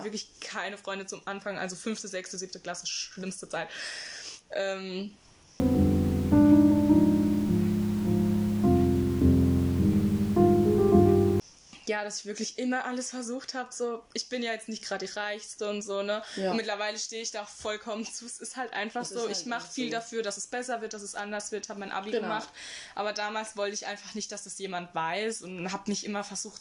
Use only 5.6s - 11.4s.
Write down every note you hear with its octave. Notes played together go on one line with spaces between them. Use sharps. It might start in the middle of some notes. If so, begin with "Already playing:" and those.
Already playing: F2 D3 G3 B3 C4
F2 D3 G3 B3
G#2 F3 D4
D#4
D4
G#2 F3 D#4
G#2 F3
G#2 F3
F2 C3 G3 F4
F2 C3 G3
G#2 D#3 G3
G#2 D#3 G3 F4
G#4
G4
G2 D#3 G3 F4
G4